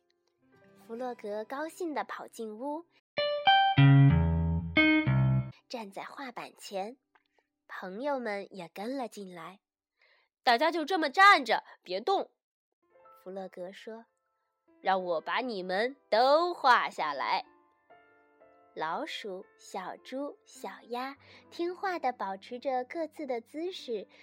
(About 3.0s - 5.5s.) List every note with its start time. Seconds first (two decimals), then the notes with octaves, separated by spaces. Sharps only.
3.18 D5
3.47 G5
3.78 C#3
4.10 E2
4.77 D#4
5.07 C2